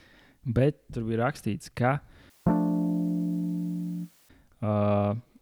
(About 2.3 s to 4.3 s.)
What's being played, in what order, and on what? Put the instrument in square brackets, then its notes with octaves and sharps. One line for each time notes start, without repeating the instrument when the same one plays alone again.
[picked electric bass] F3 A3 D4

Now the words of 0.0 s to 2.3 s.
Bet tur bija rakstīts, ka,